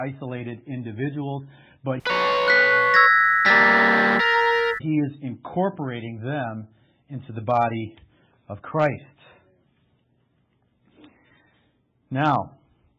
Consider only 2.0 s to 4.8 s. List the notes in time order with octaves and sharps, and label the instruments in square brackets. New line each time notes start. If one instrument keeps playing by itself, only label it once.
[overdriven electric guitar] B4 C#5
[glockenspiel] F#6 B6
E6 G#6 A#6
[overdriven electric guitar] G3 A#3 [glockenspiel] A6 B6
[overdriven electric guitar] A#4